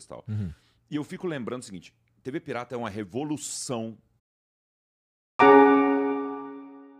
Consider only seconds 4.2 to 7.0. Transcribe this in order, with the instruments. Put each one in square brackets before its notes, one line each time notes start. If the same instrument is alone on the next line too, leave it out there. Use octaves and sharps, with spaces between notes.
[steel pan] C#4 G#4 F#5 A#5 D6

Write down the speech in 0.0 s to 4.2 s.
e tal. E eu fico lembrando o seguinte, TV Pirata é uma revolução